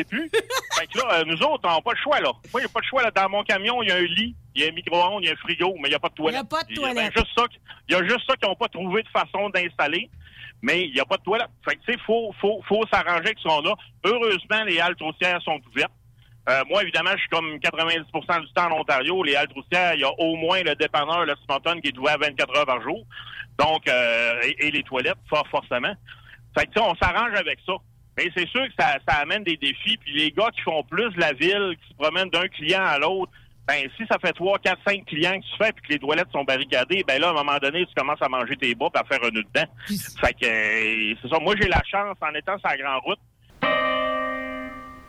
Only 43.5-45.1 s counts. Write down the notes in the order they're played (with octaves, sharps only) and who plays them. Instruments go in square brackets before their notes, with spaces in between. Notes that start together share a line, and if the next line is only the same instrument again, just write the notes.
[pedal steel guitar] C4 C5 D5 D#5